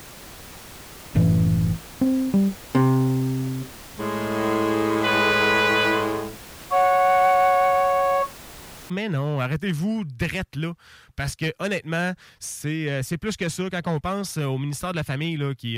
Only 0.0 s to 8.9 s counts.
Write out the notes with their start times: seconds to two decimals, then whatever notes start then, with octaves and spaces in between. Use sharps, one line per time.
1.15 F#1 F#2 A2 E3
2.01 C4
2.34 G3
2.75 C3
3.98 A2 G#3
5.04 B4
6.72 C#5 F#5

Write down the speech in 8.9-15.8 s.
Mais non, arrêtez-vous d'être là. Parce que, honnêtement, euh, c'est plus que ça. Quand on pense au ministère de la Famille, là, qui...